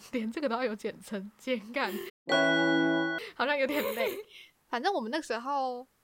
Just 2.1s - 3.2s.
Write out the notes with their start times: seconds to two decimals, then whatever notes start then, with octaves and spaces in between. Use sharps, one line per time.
2.29 E3 C#4 E4 C#5 G5 F#6 B6